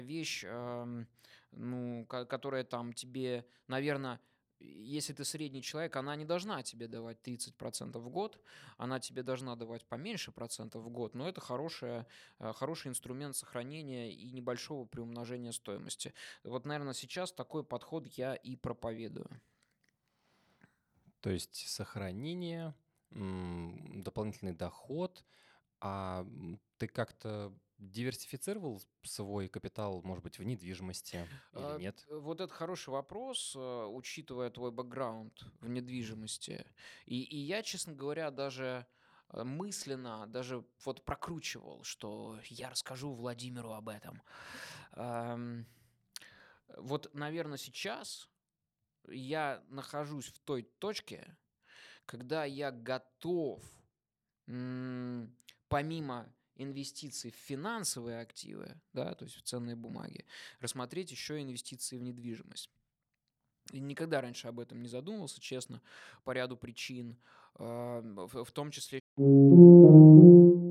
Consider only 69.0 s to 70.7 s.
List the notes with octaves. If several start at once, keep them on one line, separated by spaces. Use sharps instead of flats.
C#3
F3
D#3
F3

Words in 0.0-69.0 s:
вещь, ну, которая там тебе, наверное, если ты средний человек, она не должна тебе давать 30% в год, она тебе должна давать поменьше процентов в год, но это хорошая, э, хороший инструмент сохранения и небольшого приумножения стоимости. Вот, наверное, сейчас такой подход я и проповедую. То есть сохранение, дополнительный доход, а ты как-то диверсифицировал свой капитал, может быть, в недвижимости или а, нет? Вот это хороший вопрос, э, учитывая твой бэкграунд в недвижимости. И, и я, честно говоря, даже э, мысленно даже вот прокручивал, что я расскажу Владимиру об этом. Вот, наверное, сейчас я нахожусь в той точке, когда я готов помимо инвестиций в финансовые активы, да, то есть в ценные бумаги, рассмотреть еще инвестиции в недвижимость. И никогда раньше об этом не задумывался, честно, по ряду причин, а, в том числе